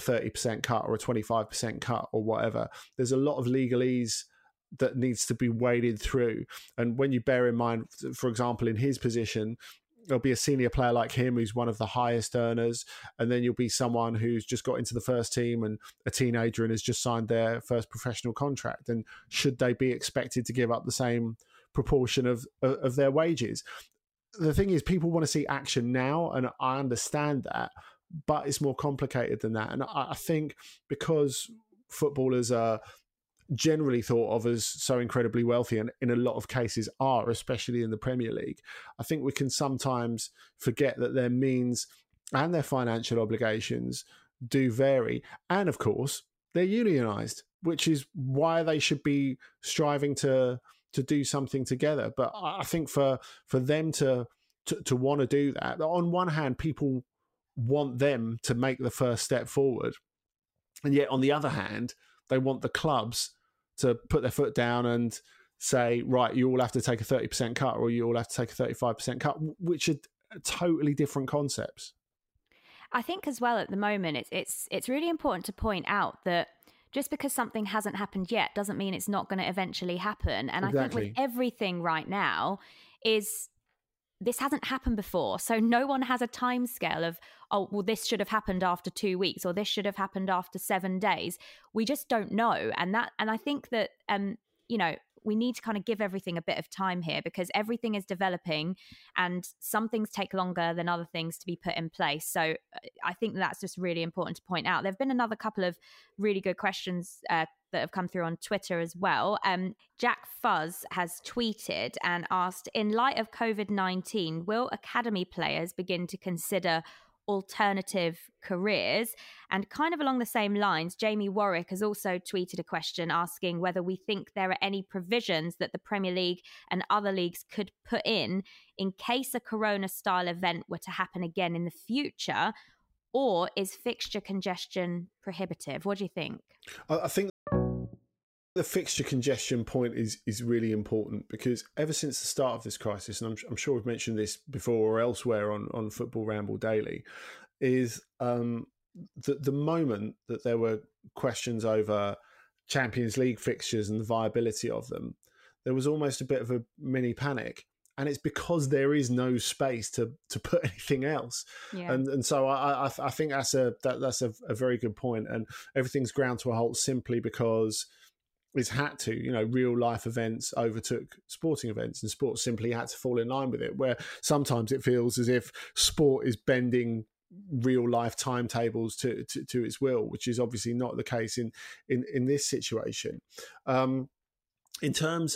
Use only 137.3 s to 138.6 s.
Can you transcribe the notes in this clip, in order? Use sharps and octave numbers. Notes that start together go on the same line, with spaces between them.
D5
B1 B2 C#5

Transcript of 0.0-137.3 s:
30% cut or a 25% cut or whatever. There's a lot of legalese that needs to be waded through. And when you bear in mind for example in his position there'll be a senior player like him who's one of the highest earners and then you'll be someone who's just got into the first team and a teenager and has just signed their first professional contract. And should they be expected to give up the same proportion of of their wages? The thing is people want to see action now and i understand that but it's more complicated than that. And i, I think because footballers are generally thought of as so incredibly wealthy and in a lot of cases are especially in the premier league. I think we can sometimes forget that their means and their financial obligations do vary. And of course they're unionized which is why they should be striving to to do something together. But i think for for them to to, to want to do that on one hand people want them to make the first step forward. And yet on the other hand they want the clubs to put their foot down and say, right, you all have to take a 30% cut or you all have to take a 35% cut, which are totally different concepts. I think as well at the moment it's it's it's really important to point out that just because something hasn't happened yet doesn't mean it's not going to eventually happen. And I think with everything right now is this hasn't happened before. So no one has a time scale of, oh, well, this should have happened after two weeks or this should have happened after seven days. We just don't know. And that and I think that um, you know, we need to kind of give everything a bit of time here because everything is developing and some things take longer than other things to be put in place. So uh, I think that's just really important to point out. There have been another couple of really good questions uh, that have come through on Twitter as well. Um, Jack Fuzz has tweeted and asked In light of COVID 19, will academy players begin to consider alternative careers. And kind of along the same lines, Jamie Warwick has also tweeted a question asking whether we think there are any provisions that the Premier League and other leagues could put in in case a corona style event were to happen again in the future. Or is fixture congestion prohibitive? What do you think? I think